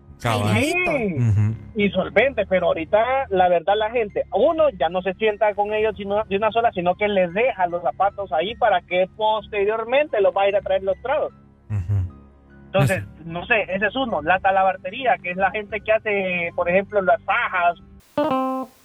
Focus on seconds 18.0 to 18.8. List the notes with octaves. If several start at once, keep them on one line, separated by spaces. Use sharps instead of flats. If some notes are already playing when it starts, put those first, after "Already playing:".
D4
D#4
C4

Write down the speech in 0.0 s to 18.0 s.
Chainadito. Ujú. y solvente, pero ahorita la verdad la gente, uno ya no se sienta con ellos sino, de una sola, sino que les deja los zapatos ahí para que posteriormente los va a ir a traer los tragos. Entonces, no sé, ese es uno, la talabartería, que es la gente que hace, por ejemplo, las fajas